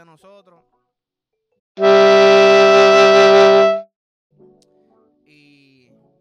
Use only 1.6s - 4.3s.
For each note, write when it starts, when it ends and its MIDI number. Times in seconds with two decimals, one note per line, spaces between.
1.80 3.76 55
1.80 3.76 76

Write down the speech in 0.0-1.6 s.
nosotros.